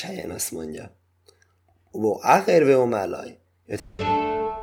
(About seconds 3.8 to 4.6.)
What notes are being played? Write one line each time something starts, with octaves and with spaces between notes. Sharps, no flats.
A3 D4 A4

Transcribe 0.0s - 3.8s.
helyen, azt mondja. Ó, áherve omárlaj. Jött